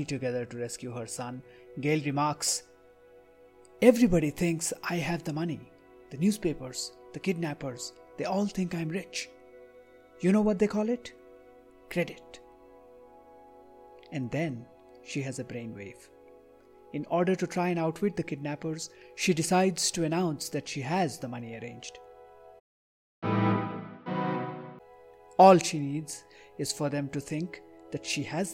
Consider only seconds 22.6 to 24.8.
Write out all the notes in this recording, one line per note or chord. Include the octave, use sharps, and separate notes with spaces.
A2 E3 G3 B3 D#4
C3 D#3 F#3 B3